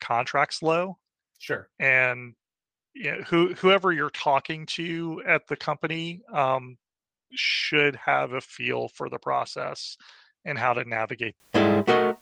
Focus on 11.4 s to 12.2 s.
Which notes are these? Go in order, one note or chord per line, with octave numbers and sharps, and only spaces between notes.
G#2 G3 G#3 E4 A4
A3 F#4 A#4 D#5